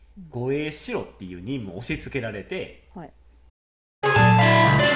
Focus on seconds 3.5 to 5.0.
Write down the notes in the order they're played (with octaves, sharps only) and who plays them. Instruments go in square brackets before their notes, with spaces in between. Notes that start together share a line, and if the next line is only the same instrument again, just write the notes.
[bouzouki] C3 D#3 G#4 [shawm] G#5
[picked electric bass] A#2 F#3 [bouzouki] D3 [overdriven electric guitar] A5
[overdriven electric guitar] E4 F5 [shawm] B5
[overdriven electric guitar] C#2
[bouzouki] F#3 [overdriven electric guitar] C#4 D5 [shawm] C6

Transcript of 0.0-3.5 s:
護衛しろっていう任務を押し付けられて、はい